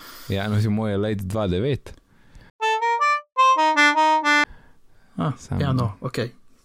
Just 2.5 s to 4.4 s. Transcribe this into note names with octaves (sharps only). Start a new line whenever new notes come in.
A4
A#4
D5
C5
D#4
D4
D#4
D4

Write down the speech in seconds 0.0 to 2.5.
ja, no, si moj je late 2.9.